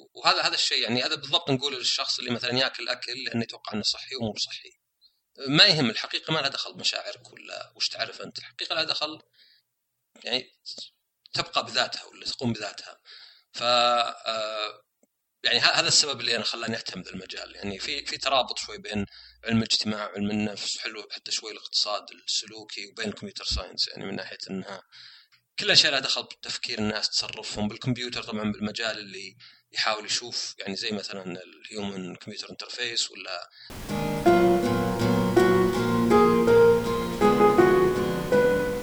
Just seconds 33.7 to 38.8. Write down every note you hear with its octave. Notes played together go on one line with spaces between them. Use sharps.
D#2 D#3 G#3 D4
A#2 F#3 B3 F4
A#2 F#3 B3
A#2 F#3 B3
A#2 F#3 B3 F#4
A#2 F3 A#3 F4
A#2 F3 A#3 F4 G#4
A#2 F3 A#3 F4 A#4
A#2 F3 A#3 F4
F2 D3 G#3 B3 D4 G#4
G#4
F2 D3 G#3 B3 D4 F#4
F2 D3 G#3 B3 D4
F2 D3 G#3 B3 D4 B4